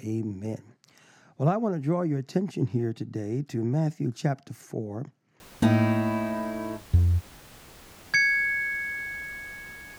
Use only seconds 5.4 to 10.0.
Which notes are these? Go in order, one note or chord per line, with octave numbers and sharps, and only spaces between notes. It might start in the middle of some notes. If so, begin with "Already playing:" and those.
A2 A#3 D#4 E4
F2
G#6 C#7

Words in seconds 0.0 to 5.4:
Amen. Well, I want to draw your attention here today to Matthew chapter 4